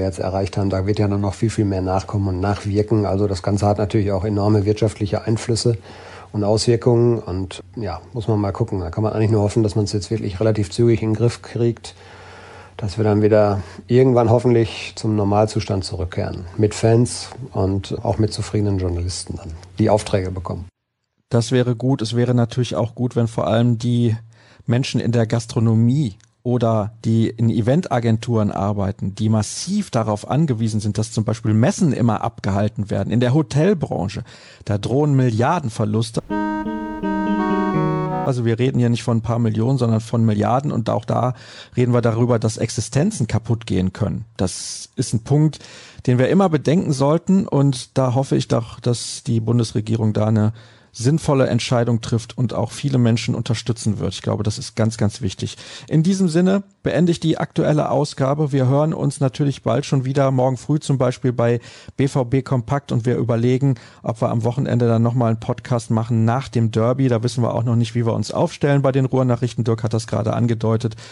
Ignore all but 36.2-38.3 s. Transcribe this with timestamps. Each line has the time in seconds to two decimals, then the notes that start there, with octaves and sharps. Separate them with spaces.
36.30 G#3 D#4
36.66 A3 D#4
37.03 G3 D#4
37.27 G#3
37.38 F#4
37.50 G3
37.74 D#3 F#3
38.11 B3